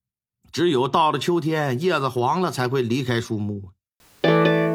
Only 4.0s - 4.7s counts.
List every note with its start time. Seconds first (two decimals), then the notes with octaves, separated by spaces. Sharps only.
4.24 E3 A3 D5
4.45 D5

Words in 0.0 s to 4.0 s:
只有到了秋天，叶子黄了才会离开树木。